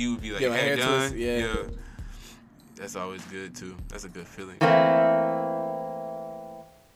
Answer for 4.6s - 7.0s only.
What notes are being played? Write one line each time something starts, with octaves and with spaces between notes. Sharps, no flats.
E3 A3 A#3 C4 E4